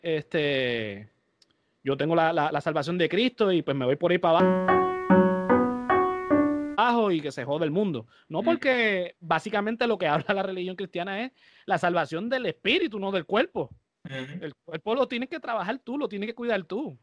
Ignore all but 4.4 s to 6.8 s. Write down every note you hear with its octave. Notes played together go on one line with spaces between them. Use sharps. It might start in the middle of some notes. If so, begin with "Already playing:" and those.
Already playing: F#3
F#4
F#3
B3
F#4
D4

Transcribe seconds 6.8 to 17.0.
abajo y que se jode el mundo. No porque básicamente lo que habla la religión cristiana es la salvación del espíritu, no del cuerpo. Ujú. El cuerpo lo tienes que trabajar tú, lo tienes que cuidar tú.